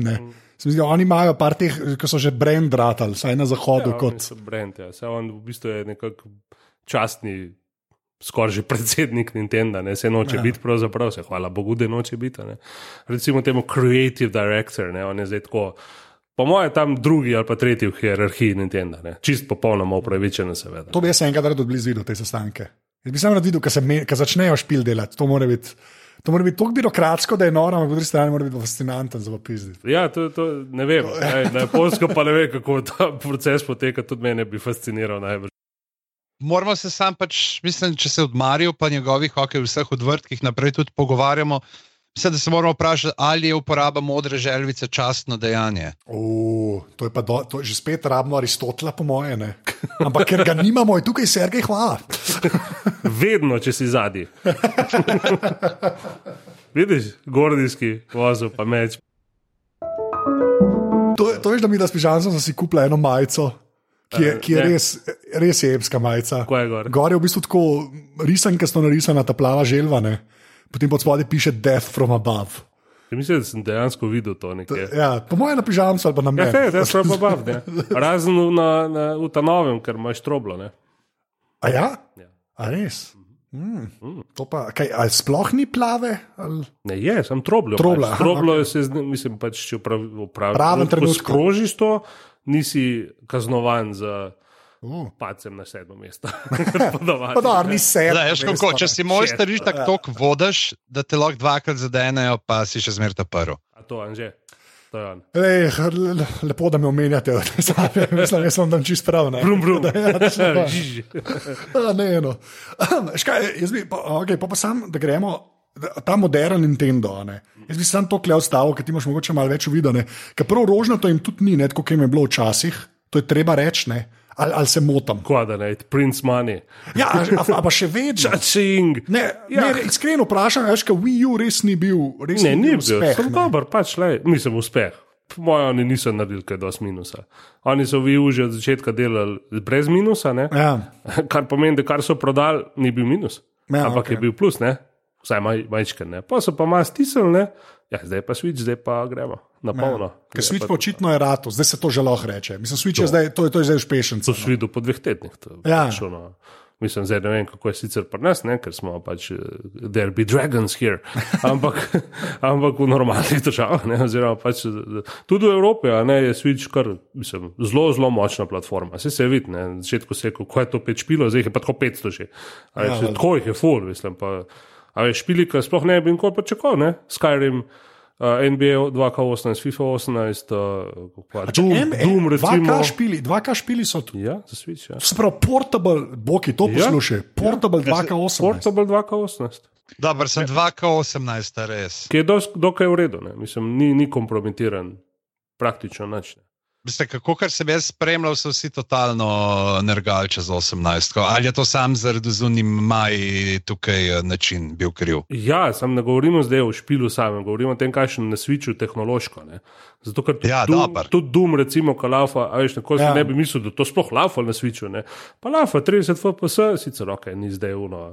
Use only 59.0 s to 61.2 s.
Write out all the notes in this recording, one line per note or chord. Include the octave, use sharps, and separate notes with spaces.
E5
A4
D#6
C#4
B4
B1
A3
A3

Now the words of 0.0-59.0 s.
Ne. Mi Zdi, da oni imajo par teh, ki so že brand ratali, saj na zahodu. Ja, kot, brand, ja. Saj on v bistvu je nekako častni. Skoraj že predsednik Nintendo, ne se noče ja. biti, pravzaprav se hvala Bogu, da noče biti. Ne. Recimo temu creative director, ne, on je zdaj tako, po mojem, tam drugi ali pa tretji v hierarhiji Nintendo, ne. čist popolnoma upravičen, seveda. to bi jaz enkrat rad od blizu videl, te sestanke. Jaz bi sam rad videl, ko začnejo špil delati. To mora biti. To mora biti tako birokratsko, da je noro, ampak po drugi strani mora biti pa fascinanten za popizditi. Ja, to, to ne vem. Na Japonsko pa ne vem, kako ta proces poteka, tudi mene bi fasciniral najbolj. Moramo se sam pač, mislim, če se od Marijo pa njegovih, ok, vseh odvrtkih naprej tudi pogovarjamo. Mislim, da se moramo vprašati, ali je uporaba modre želvice častno dejanje. Uh, to, je pa do, to je že spet rabno Aristotela, po moje. Ne? Ampak ker ga nimamo, je tukaj Sergej, hvala. Vedno, če si zadnji. Vidiš, gordijski vozil, pa meč.